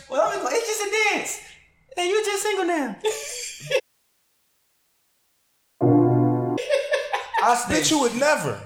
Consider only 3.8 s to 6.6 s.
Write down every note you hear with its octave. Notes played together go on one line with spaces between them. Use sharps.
B2 D3 F4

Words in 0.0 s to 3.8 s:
Well, I'm like, it's just a dance, and you just single now.